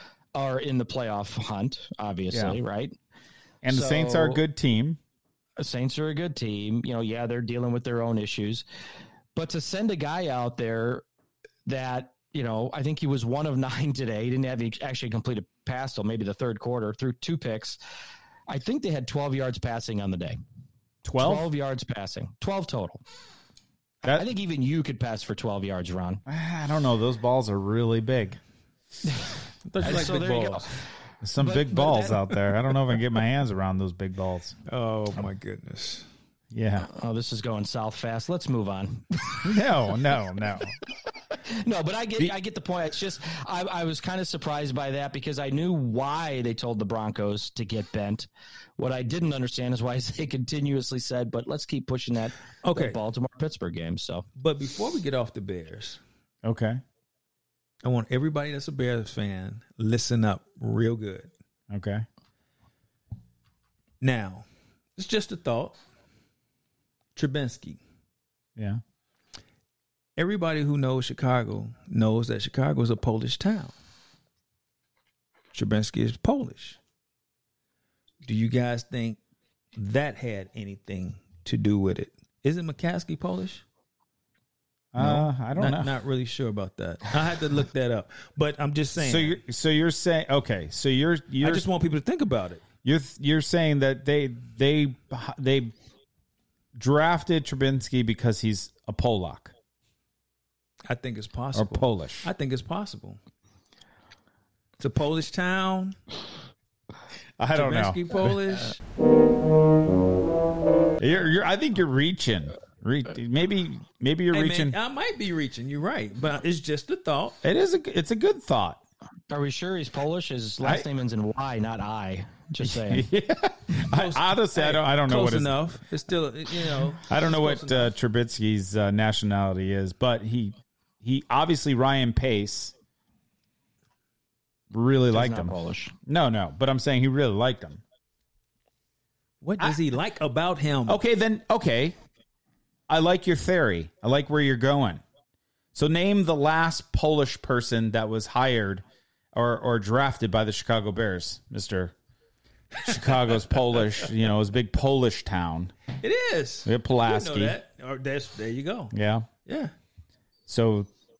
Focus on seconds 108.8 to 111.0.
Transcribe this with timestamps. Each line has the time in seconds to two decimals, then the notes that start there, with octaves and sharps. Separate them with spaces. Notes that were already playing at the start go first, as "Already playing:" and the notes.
108.98 D3 D#3 G3 A#3 B3
109.41 D#3
109.86 F#2
110.22 E3
110.62 D#3 E3 C5 D5